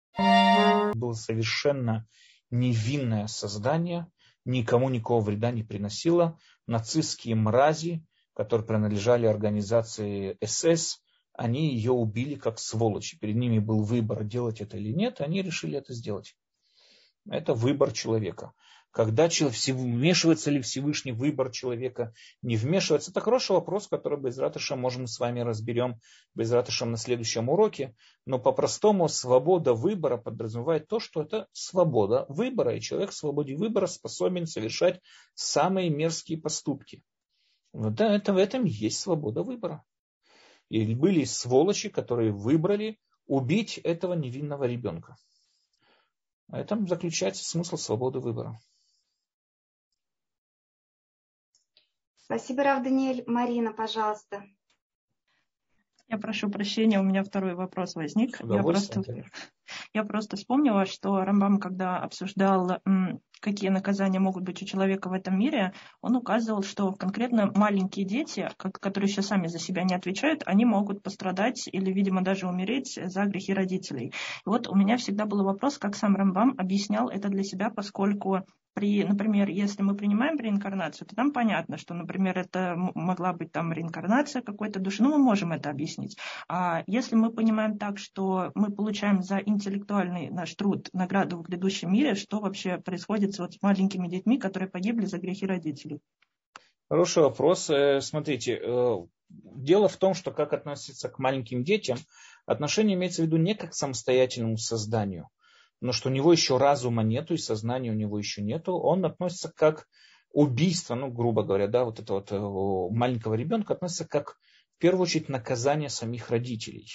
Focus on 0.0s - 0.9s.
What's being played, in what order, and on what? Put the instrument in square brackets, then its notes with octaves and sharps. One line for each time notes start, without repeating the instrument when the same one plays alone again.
[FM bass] G3 [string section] D5 F5 A#5
[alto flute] G#3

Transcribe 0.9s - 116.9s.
была совершенно невинное создание, никому никакого вреда не приносила. Нацистские мрази, которые принадлежали организации СС, они ее убили как сволочи. Перед ними был выбор, делать это или нет, они решили это сделать. Это выбор человека. Когда человек, вмешивается ли Всевышний выбор человека, не вмешивается, это хороший вопрос, который без ратыша можем с вами разберем без ратыша на следующем уроке. Но по-простому свобода выбора подразумевает то, что это свобода выбора, и человек в свободе выбора способен совершать самые мерзкие поступки. Вот да, это, в этом есть свобода выбора. И были сволочи, которые выбрали убить этого невинного ребенка. В этом заключается смысл свободы выбора. Спасибо, Рав Даниэль. Марина, пожалуйста. Я прошу прощения, у меня второй вопрос возник. Я просто, я просто вспомнила, что Рамбам, когда обсуждал какие наказания могут быть у человека в этом мире, он указывал, что конкретно маленькие дети, которые еще сами за себя не отвечают, они могут пострадать или, видимо, даже умереть за грехи родителей. И вот у меня всегда был вопрос, как сам Рамбам объяснял это для себя, поскольку при, например, если мы принимаем реинкарнацию, то там понятно, что, например, это могла быть там реинкарнация какой-то души, ну, мы можем это объяснить. А если мы понимаем так, что мы получаем за интеллектуальный наш труд награду в грядущем мире, что вообще происходит вот с маленькими детьми, которые погибли за грехи родителей? Хороший вопрос. Э, смотрите, э, дело в том, что как относиться к маленьким детям, отношение имеется в виду не как к самостоятельному созданию– но что у него еще разума нету и сознания у него еще нету, он относится как убийство, ну, грубо говоря, да, вот этого вот маленького ребенка относится как в первую очередь наказание самих родителей.